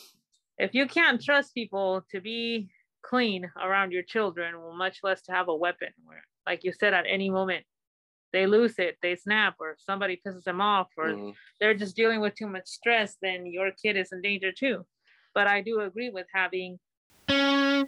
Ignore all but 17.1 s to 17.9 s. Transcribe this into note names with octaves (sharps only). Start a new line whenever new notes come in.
C#4